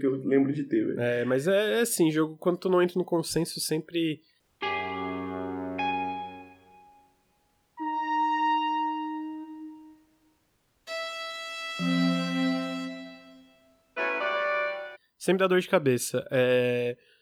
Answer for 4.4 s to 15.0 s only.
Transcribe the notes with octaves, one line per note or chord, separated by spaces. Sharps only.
F#2 G4 G#4 G#5
G#5
D#4 A#5
E5
F3 C4
F#3 A3 C#4 E4 B4
G3 F#4 D5